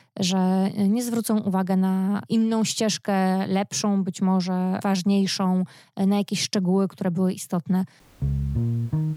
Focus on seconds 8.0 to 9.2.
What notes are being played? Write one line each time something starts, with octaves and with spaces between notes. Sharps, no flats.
C#2
A#2
D#3